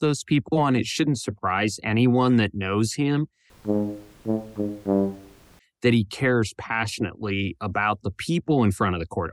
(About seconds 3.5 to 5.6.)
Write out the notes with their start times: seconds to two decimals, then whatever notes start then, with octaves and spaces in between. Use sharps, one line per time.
3.67 G#2
4.26 A2
4.57 G#2
4.87 G2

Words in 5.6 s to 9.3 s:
that he cares passionately about the people in front of the court.